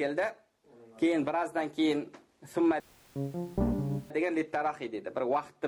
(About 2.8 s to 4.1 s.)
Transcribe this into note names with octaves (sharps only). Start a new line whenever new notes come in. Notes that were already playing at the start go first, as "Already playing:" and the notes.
C#3
F3
B1 G3 A#3 D4
C#3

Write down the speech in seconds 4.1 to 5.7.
деген литтарахи дейді бір уақытты